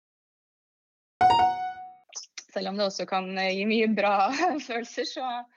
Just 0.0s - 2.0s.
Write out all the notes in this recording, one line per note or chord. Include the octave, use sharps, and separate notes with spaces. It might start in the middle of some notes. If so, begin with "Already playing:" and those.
F#5
A#5
F#5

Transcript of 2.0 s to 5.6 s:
Selv om det også kan eh, gi mye bra følelser, så